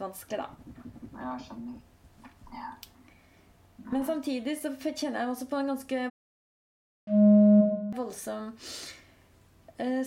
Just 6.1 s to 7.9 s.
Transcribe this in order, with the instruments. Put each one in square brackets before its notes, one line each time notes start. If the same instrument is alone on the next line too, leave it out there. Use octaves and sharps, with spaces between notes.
[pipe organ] G#3